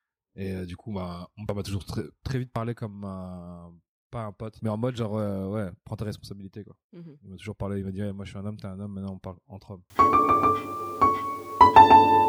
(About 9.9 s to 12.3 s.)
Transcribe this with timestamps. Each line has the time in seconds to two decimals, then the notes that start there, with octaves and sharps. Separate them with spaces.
9.99 C#6
10.13 D6
10.29 D6
10.43 D6
11.02 C#6
11.61 B5
11.76 A5
11.90 A5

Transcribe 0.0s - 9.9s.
Et euh, du coup, bah, mon père m'a toujours très, très vite parlé comme un, pas un pote, mais en mode genre, euh, ouais, prends tes responsabilités quoi. Mhm. Il m'a toujours parlé, il m'a dit, moi je suis un homme, t'es un homme, maintenant on parle entre hommes.